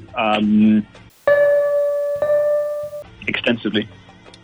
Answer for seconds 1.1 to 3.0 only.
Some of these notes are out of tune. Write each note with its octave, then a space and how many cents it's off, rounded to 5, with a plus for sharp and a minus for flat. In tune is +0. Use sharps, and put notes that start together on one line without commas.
D5 -30
D5 +10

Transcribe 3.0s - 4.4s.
extensively.